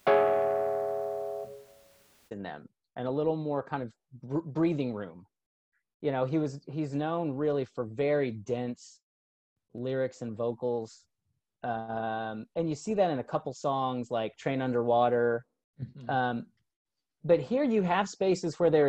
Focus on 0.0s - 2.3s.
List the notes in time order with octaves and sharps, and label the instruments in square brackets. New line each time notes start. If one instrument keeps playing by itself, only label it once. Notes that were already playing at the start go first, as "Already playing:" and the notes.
[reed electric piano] G#4 C#5 E5 F#5